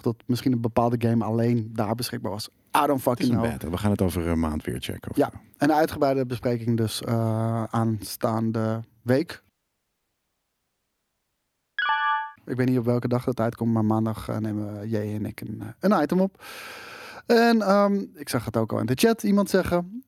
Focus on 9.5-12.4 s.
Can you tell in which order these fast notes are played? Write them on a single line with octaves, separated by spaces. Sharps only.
G#6 F#6 D6 A5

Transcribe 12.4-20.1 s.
Ik weet niet op welke dag dat uitkomt, maar maandag nemen J en ik een, een item op. En ehm, ik zag het ook al in de chat iemand zeggen.